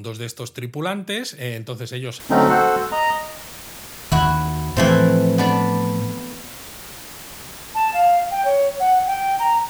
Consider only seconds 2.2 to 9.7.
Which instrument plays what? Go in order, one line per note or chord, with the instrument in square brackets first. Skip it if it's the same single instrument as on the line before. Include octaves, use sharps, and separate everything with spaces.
[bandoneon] D3 F#3 A3 C4 C#4 D#4
F#4 A4 C5 F#5
D#5 A#5
[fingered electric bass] D#2 D#3 [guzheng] E4 F#4
[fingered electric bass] A2 F3 [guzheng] E3 A3 C4
[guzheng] B3 D4 D5
[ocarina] A5
F5
G5
C#5
F#5
G5
A#5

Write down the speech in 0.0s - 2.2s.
dos de estos tripulantes. eh, entonces ellos